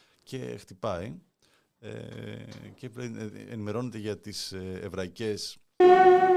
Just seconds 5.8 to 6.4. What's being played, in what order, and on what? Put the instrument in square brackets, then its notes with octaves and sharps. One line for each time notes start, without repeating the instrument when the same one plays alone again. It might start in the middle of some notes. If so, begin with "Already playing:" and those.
Already playing: [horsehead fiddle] F#4